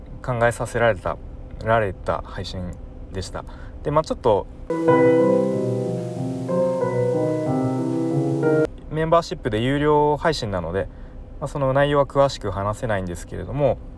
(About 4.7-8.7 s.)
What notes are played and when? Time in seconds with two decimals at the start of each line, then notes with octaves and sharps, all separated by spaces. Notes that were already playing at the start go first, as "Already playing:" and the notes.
Already playing: E3 B4
4.87 C3 B4
5.19 G3 C5
5.53 B2
5.84 F3
6.16 C3
6.48 F#3 C5
6.81 B2 B4
7.13 D#3
7.46 C3
7.78 E3
8.11 C#3
8.43 D#3 A#4